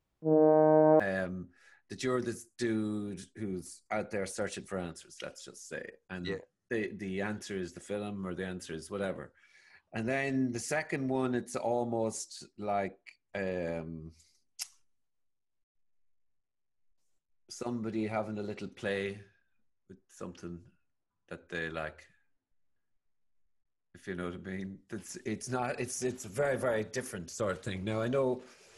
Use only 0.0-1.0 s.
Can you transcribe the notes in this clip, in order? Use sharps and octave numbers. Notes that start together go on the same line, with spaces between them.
D#3